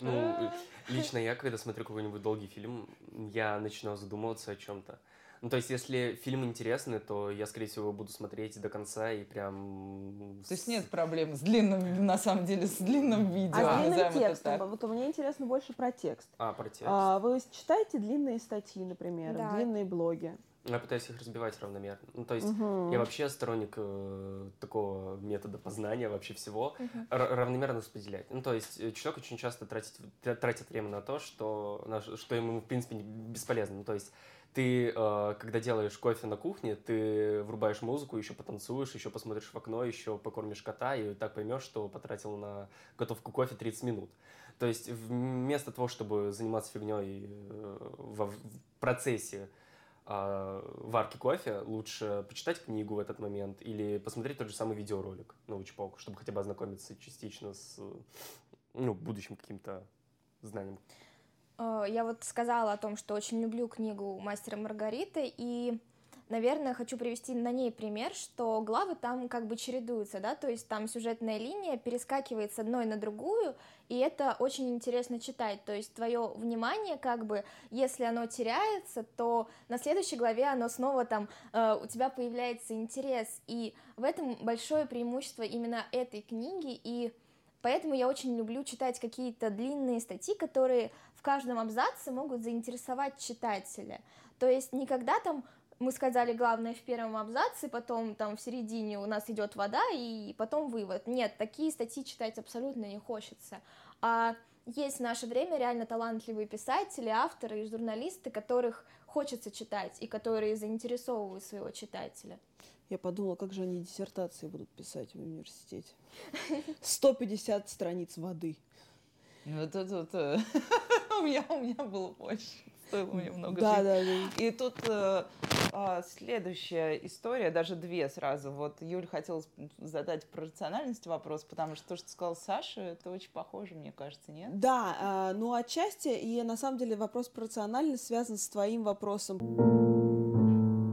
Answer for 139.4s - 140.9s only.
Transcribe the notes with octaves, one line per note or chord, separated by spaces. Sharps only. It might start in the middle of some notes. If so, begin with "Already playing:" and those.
Already playing: A#2 F3 A3
A#2 F3 A3 A#4
A2 A3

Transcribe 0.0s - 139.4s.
Ну, лично я, когда смотрю какой-нибудь долгий фильм, я начинаю задумываться о чем-то. Ну, то есть, если фильм интересный, то я, скорее всего, буду смотреть до конца и прям... То есть нет проблем с длинным, на самом деле, с длинным видео. А с длинным текстом? Вот мне интересно больше про текст. А, про текст. А, вы читаете длинные статьи, например, да. длинные блоги? Я пытаюсь их разбивать равномерно. Ну, то есть угу. я вообще сторонник э, такого метода познания вообще всего, угу. равномерно распределять. Ну, то есть э, человек очень часто тратит, тратит время на то, что, на, что ему, в принципе, бесполезно. Ну, то есть ты, э, когда делаешь кофе на кухне, ты врубаешь музыку, еще потанцуешь, еще посмотришь в окно, еще покормишь кота, и так поймешь, что потратил на готовку кофе 30 минут. То есть вместо того, чтобы заниматься фигней э, в процессе э, варки кофе, лучше почитать книгу в этот момент или посмотреть тот же самый видеоролик на Учпок, чтобы хотя бы ознакомиться частично с ну, будущим каким-то знанием. Э, я вот сказала о том, что очень люблю книгу «Мастера Маргариты», и, наверное, хочу привести на ней пример, что главы там как бы чередуются, да, то есть там сюжетная линия перескакивает с одной на другую, и это очень интересно читать, то есть твое внимание как бы, если оно теряется, то на следующей главе оно снова там, э, у тебя появляется интерес, и в этом большое преимущество именно этой книги, и Поэтому я очень люблю читать какие-то длинные статьи, которые в каждом абзаце могут заинтересовать читателя. То есть никогда там мы сказали главное в первом абзаце, потом там в середине у нас идет вода, и потом вывод. Нет, такие статьи читать абсолютно не хочется. А есть в наше время реально талантливые писатели, авторы и журналисты, которых хочется читать и которые заинтересовывают своего читателя. Я подумала, как же они диссертации будут писать в университете. 150 страниц воды. Ну, это тут... Э, у, меня, у меня было больше. Стоило мне много да, да, да. И тут э, а, следующая история, даже две сразу. Вот Юль хотела задать про рациональность вопрос, потому что то, что сказал Саша, это очень похоже, мне кажется, нет? Да, э, ну отчасти, и на самом деле вопрос про рациональность связан с твоим вопросом